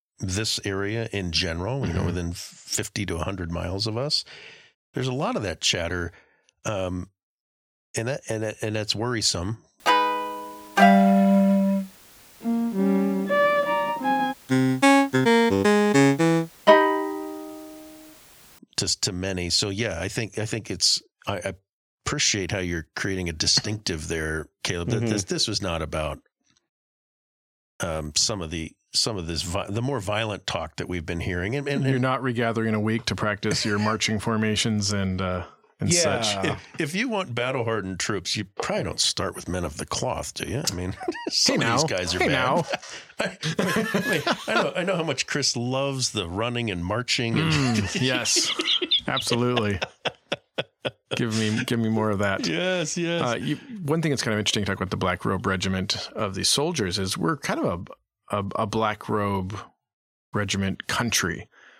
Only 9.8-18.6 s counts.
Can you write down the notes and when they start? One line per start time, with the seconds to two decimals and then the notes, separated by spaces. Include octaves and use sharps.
9.86 G#3 D#4 B4
10.77 G3 G4 E5 F5
12.42 A#3
12.75 G3 C#4
13.27 D5
13.65 D5 A#5
13.99 C4 G#5
14.50 C3
14.83 C#4
15.14 C3
15.26 A#3
15.50 G2
15.64 G#3
15.94 C#3
16.19 E3
16.67 D#4 G4 D#5 B5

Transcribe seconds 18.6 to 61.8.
to to many so yeah i think i think it's i, I appreciate how you're creating a distinctive there caleb that Mhm. this this was not about um some of the some of this vi- the more violent talk that we've been hearing and, and, you're not regathering a week to practice your marching formations and uh, and Yeah. such. if, if you want battle hardened troops, you probably don't start with men of the cloth, do you? I mean, some Hey of these guys are Hey bad. now. I, I mean, I know, I know how much Chris loves the running and marching. And, Mm, yes, absolutely. Give me give me more of that. yes, yes. Uh, you, one thing that's kind of interesting to talk about the Black Robe Regiment of the soldiers is we're kind of a a, a Black Robe Regiment country,